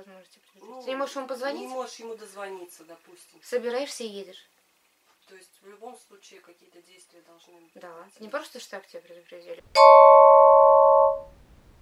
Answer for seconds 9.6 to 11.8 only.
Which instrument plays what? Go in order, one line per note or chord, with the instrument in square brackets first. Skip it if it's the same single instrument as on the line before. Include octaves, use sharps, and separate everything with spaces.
[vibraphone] C#5 D#5 A5 C6 C#6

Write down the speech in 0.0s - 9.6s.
возможности предотвратить? Ну, Ты не можешь ему позвонить? Не можешь ему дозвониться, допустим. Собираешься и едешь. То есть в любом случае какие-то действия должны быть. Да, не просто что так тебя предупредили.